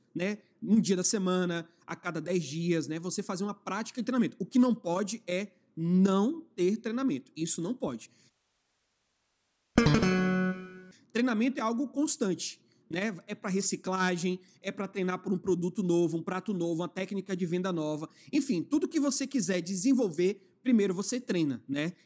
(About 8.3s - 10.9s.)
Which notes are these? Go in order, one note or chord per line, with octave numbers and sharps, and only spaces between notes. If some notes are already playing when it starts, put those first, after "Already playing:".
A#3
D3
A3
F#3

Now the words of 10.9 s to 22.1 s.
Treinamento é algo constante né? É para reciclagem, é para treinar por um produto novo, um prato novo, uma técnica de venda nova. Enfim, tudo que você quiser desenvolver, primeiro você treina, né?